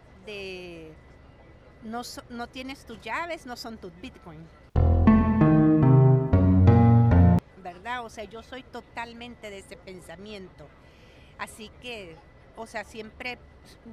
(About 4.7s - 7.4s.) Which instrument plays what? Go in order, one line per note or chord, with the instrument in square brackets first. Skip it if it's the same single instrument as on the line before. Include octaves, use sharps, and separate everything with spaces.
[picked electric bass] E1
A3
D#3
C3
F#2
A#2
F2